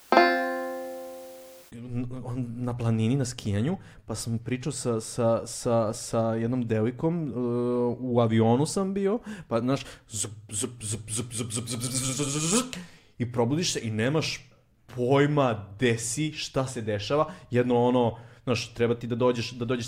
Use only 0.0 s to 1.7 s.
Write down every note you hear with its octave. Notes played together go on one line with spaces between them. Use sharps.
C4 F4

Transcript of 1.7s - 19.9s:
na planini, na skijanju, pa sam pričao sa, sa, sa, sa jednom devojkom, uh, u avionu sam bio, pa, znaš, i probudiš se i nemaš pojma gde si, šta se dešava, jedno ono, znaš, treba ti da dođeš, da dođeš